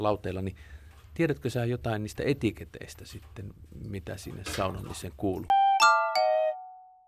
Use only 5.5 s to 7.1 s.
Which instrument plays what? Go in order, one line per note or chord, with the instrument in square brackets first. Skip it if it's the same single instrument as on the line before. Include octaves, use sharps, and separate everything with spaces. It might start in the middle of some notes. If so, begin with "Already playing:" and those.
Already playing: [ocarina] G5
[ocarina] E5 [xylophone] A5 D6 F6
[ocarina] D#5 [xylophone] F#5